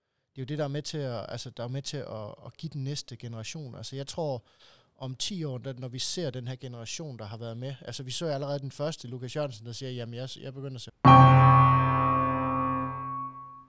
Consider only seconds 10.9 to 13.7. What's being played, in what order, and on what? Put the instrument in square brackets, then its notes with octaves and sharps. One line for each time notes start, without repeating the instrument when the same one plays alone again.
[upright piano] F#1 C3 G5 [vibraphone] C#6